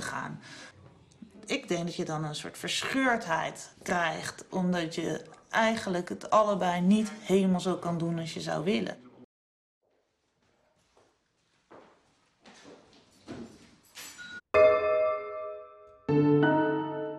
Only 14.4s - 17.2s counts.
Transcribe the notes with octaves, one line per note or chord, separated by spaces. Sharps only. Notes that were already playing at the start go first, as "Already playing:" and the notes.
G#4 B4 D#5 D6 E6 C7 D#7
D3 A4
D#4 A#5 F#6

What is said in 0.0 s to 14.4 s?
gaan. Ik denk dat je dan een soort verscheurdheid krijgt, omdat je eigenlijk het allebei niet helemaal zo kan doen als je zou willen.